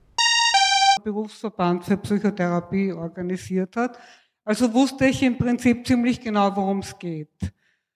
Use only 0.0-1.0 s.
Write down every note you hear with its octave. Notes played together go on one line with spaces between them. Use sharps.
A#5
G5